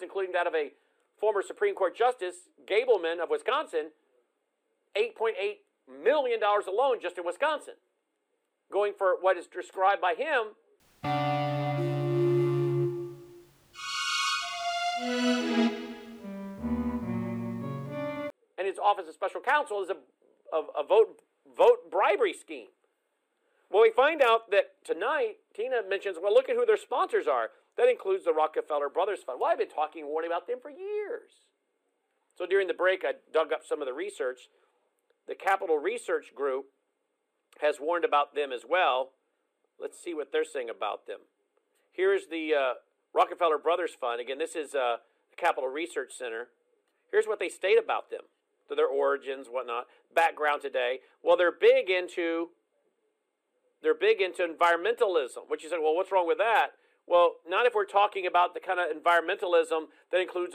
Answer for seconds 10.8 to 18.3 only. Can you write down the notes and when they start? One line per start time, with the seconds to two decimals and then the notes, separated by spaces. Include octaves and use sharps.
11.04 C#3 D4 F#5
11.77 F4
13.72 C#6 D#6 F6 F#6
14.37 F5
14.95 B3 E5 F#6
15.35 A#3 E4 G#4
16.20 G3
16.59 D#2 B3
17.04 A#2 F#3
17.60 C#3 C#5
17.90 C#4 D4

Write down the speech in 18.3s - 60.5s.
and his Office of Special Counsel as a, a, a vote, vote bribery scheme. Well, we find out that tonight, Tina mentions, well, look at who their sponsors are. That includes the Rockefeller Brothers Fund. Well, I've been talking, warning about them for years. So during the break, I dug up some of the research. The Capital Research Group has warned about them as well. Let's see what they're saying about them. Here's the uh, Rockefeller Brothers Fund. Again, this is uh, the Capital Research Center. Here's what they state about them to their origins, whatnot, background today. Well, they're big into they're big into environmentalism, which you said, well, what's wrong with that? Well, not if we're talking about the kind of environmentalism that includes